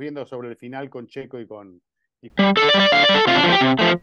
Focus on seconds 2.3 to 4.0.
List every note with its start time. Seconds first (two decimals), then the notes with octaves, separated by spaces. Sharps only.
2.39 G3
2.57 D3 A4
2.69 D5
2.74 G3
2.80 D5
2.92 D3 F5
3.03 D5
3.09 G3
3.14 A4
3.27 C3 F4
3.35 D4
3.43 F3 F4
3.48 A3
3.52 G4
3.61 C3
3.79 F3 A3